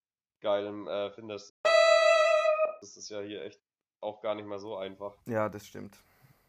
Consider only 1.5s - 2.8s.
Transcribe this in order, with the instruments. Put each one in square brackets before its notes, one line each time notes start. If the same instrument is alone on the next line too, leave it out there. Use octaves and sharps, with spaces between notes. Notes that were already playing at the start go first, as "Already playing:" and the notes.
[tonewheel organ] D#5 [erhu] E5